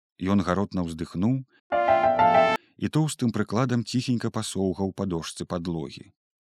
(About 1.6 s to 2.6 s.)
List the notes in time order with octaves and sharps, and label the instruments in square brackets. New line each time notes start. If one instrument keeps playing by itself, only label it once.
[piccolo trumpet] F4 [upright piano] D5 F5
[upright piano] E5 G5
E5 G5
[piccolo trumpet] A4 [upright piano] F5 A5
[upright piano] E5 G5